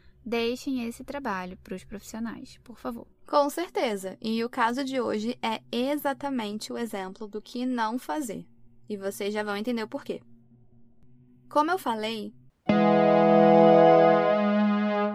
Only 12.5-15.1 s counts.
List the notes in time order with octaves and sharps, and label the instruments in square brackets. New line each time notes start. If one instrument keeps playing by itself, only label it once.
[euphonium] E3 [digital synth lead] G#3 [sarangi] F#5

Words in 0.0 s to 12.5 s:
deixem esse trabalho para os profissionais, por favor. Com certeza. E o caso de hoje é exatamente o exemplo do que não fazer. E vocês já vão entender o porquê. Como eu falei,